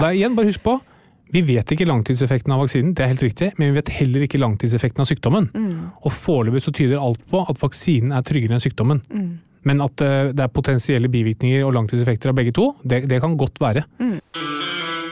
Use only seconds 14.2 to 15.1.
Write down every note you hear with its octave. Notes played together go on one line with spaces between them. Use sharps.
E3
D3
F3
E3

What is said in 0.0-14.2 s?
det er igjen, bare husk på, vi vet ikke langtidseffekten av vaksinen, det er helt riktig, men vi vet heller ikke langtidseffekten av sykdommen. Og foreløpig så tyder alt på at vaksinen er tryggere enn sykdommen. Men at eh, det er potensielle bivirkninger og langtidseffekter av begge to, det, det kan godt være.